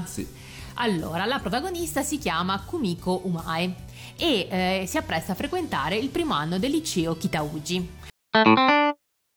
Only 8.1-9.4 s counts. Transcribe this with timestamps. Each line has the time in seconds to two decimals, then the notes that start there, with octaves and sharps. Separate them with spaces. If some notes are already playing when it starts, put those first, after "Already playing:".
8.35 A3
8.46 A2
8.57 C4
8.68 D4